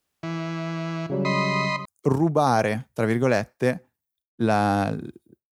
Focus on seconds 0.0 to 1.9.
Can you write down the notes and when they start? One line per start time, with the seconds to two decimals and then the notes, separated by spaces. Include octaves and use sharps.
0.23 E3
1.10 C#3 F#3 G3
1.25 D#5 B5 C6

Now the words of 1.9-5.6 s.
rubare, tra virgolette, la,